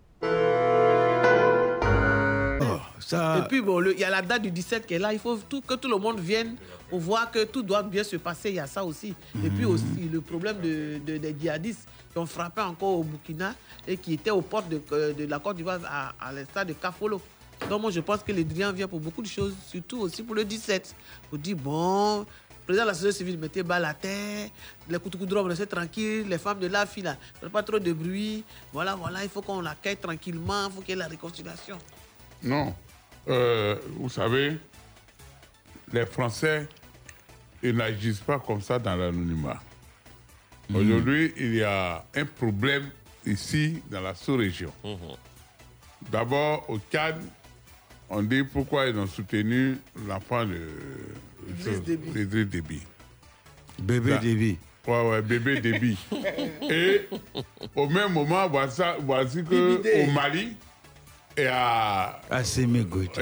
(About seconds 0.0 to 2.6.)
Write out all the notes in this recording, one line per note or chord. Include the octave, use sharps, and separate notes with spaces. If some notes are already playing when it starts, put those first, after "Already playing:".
B2 E3 B3 F4 A4
G4 B4
A1 G#2 C#3 A#4 F#6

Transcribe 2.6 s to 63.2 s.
Bon, ça- Et puis, bon, il y a la date du 17 qui est là. Il faut tout- que tout le monde vienne pour voir que tout doit bien se passer. Il y a ça aussi. Et puis aussi, le problème de, de- des djihadistes qui ont frappé encore au Burkina et qui étaient aux portes de, euh, de la Côte d'Ivoire à, à l'instar de Kafolo. Donc, moi, je pense que le Drian vient pour beaucoup de choses, surtout aussi pour le 17. Pour dire, bon, président de la société civile mettez bas la terre, les Koutoukoudrams restez tranquilles, les femmes de la fille là, pas trop de bruit. Voilà, voilà, il faut qu'on l'accueille tranquillement, il faut qu'il y ait la réconciliation. Non. Euh, vous savez, les Français, ils n'agissent pas comme ça dans l'anonymat. Aujourd'hui, il y a un problème ici dans la sous-région. D'abord, au Tchad, on dit pourquoi ils ont soutenu l'enfant de Idriss Déby. Bébé Déby. Ouais, ouais, bébé Déby. Et au même moment, voici, voici que au Mali, et à, Assimi Goïta.